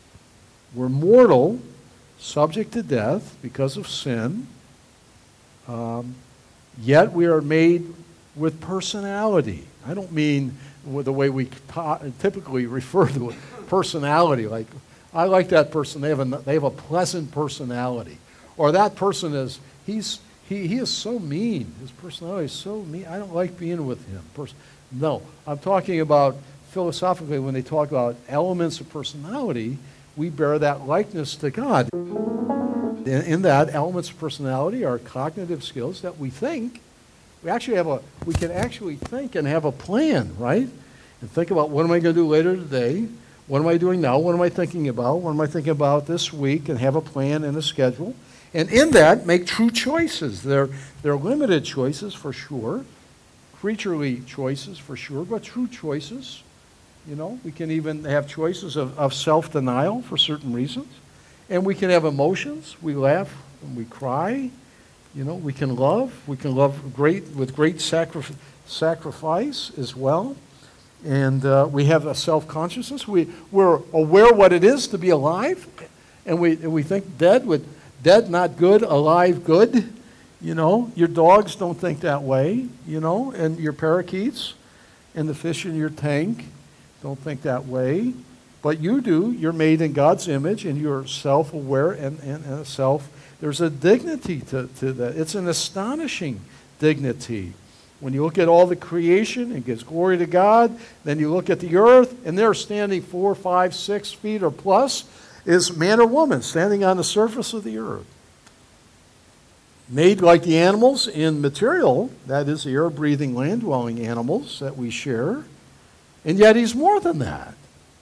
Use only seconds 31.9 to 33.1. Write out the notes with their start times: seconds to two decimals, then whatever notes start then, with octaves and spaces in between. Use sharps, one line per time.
31.93 F3
32.10 G#3
32.16 A3
32.27 A#3
32.38 B3
32.49 C#4
32.61 B3
32.72 A#3
32.84 A3